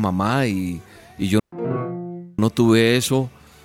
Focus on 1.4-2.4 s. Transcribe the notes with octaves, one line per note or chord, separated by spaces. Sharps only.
F3
A#3
C3
B2
F3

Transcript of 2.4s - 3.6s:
no tuve eso